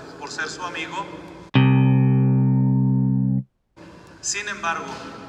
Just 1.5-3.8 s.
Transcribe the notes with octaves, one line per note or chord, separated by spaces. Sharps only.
C2 C3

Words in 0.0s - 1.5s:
por ser su amigo,